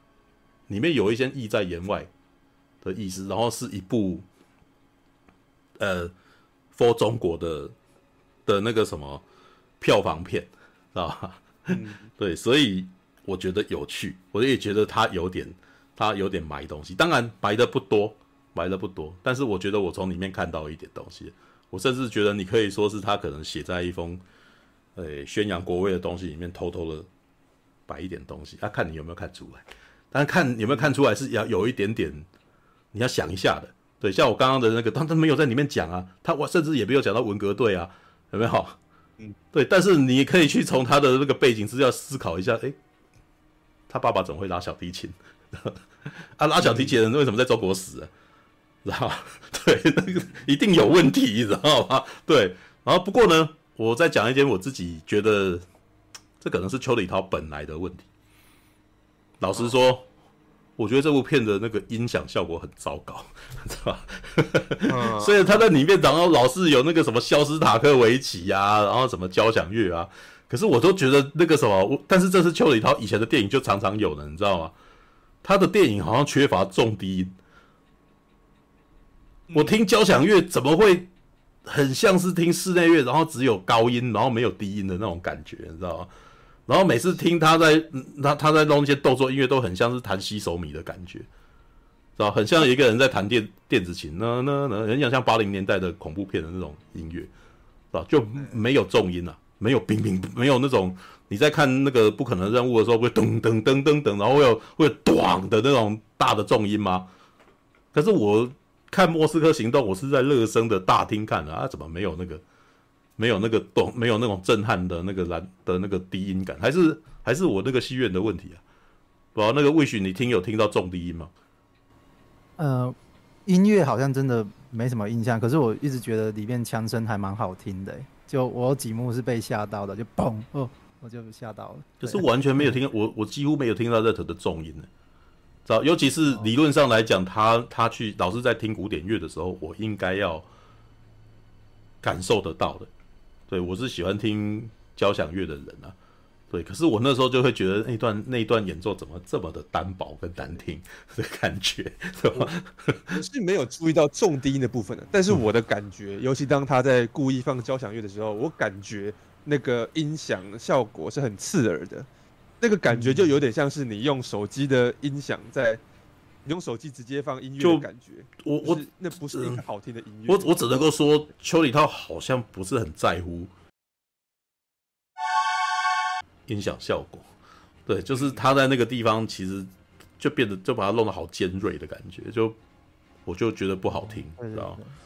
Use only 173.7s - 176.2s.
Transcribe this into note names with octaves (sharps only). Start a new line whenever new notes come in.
F#5 A5 C#6 G6